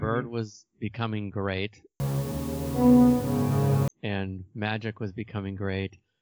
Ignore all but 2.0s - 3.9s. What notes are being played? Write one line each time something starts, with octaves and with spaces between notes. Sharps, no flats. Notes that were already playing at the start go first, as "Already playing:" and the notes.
Already playing: C#2 C#3
D#2 C#3
B3
G#1 F#2 C#3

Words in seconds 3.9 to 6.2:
and Magic was becoming great.